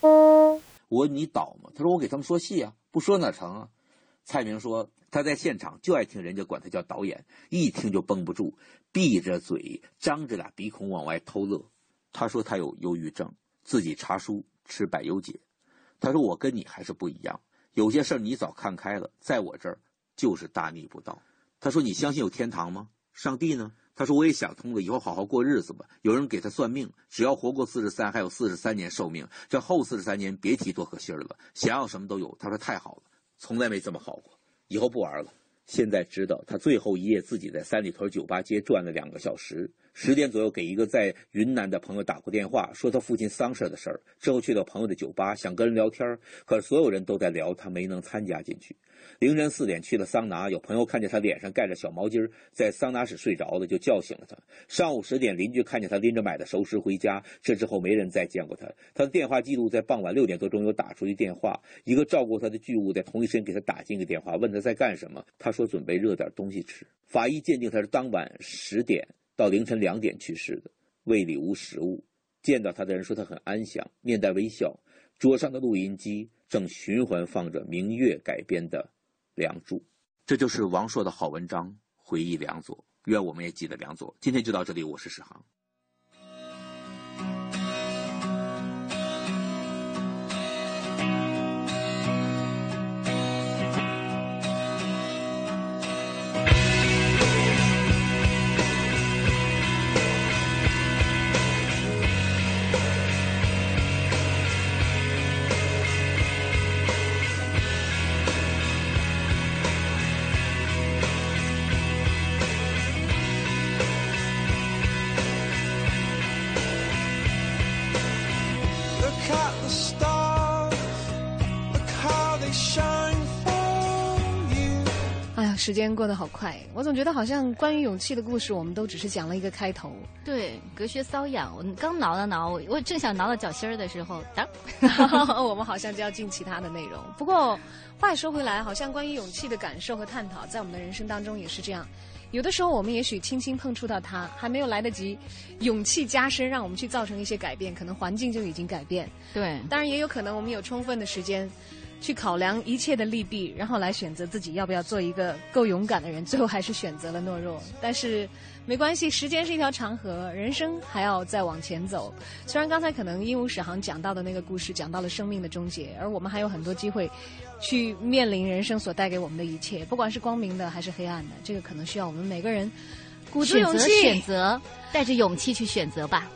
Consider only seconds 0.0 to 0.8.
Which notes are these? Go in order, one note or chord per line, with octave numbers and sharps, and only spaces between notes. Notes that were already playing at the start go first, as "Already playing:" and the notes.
D#4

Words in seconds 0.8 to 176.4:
我问你导吗？他说：“我给他们说戏啊，不说哪成啊？”蔡明说：“他在现场就爱听人家管他叫导演，一听就绷不住，闭着嘴，张着俩鼻孔往外偷乐。”他说他有忧郁症，自己查书吃百忧解。他说：“我跟你还是不一样，有些事儿你早看开了，在我这儿。”就是大逆不道。他说：“你相信有天堂吗？上帝呢？”他说：“我也想通了，以后好好过日子吧。”有人给他算命，只要活过四十三，还有四十三年寿命。这后四十三年，别提多可心了，想要什么都有。他说：“太好了，从来没这么好过，以后不玩了。”现在知道，他最后一夜自己在三里屯酒吧街转了两个小时。十点左右，给一个在云南的朋友打过电话，说他父亲丧事的事儿。之后去到朋友的酒吧，想跟人聊天，可是所有人都在聊，他没能参加进去。凌晨四点去了桑拿，有朋友看见他脸上盖着小毛巾，在桑拿室睡着了，就叫醒了他。上午十点，邻居看见他拎着买的熟食回家，这之后没人再见过他。他的电话记录在傍晚六点多钟有打出去电话，一个照顾他的巨物在同一时间给他打进一个电话，问他在干什么，他说准备热点东西吃。法医鉴定他是当晚十点。到凌晨两点去世的，胃里无食物。见到他的人说他很安详，面带微笑。桌上的录音机正循环放着明月改编的《梁祝》，这就是王朔的好文章，回忆梁左。愿我们也记得梁左。今天就到这里，我是史航。时间过得好快，我总觉得好像关于勇气的故事，我们都只是讲了一个开头。对，隔靴搔痒。我刚挠了挠，我正想挠到脚心儿的时候，当，我们好像就要进其他的内容。不过话说回来，好像关于勇气的感受和探讨，在我们的人生当中也是这样。有的时候，我们也许轻轻碰触到它，还没有来得及勇气加深，让我们去造成一些改变，可能环境就已经改变。对，当然也有可能我们有充分的时间。去考量一切的利弊，然后来选择自己要不要做一个够勇敢的人。最后还是选择了懦弱，但是没关系，时间是一条长河，人生还要再往前走。虽然刚才可能鹦鹉史航讲到的那个故事讲到了生命的终结，而我们还有很多机会去面临人生所带给我们的一切，不管是光明的还是黑暗的，这个可能需要我们每个人鼓足勇气选择，带着勇气去选择吧。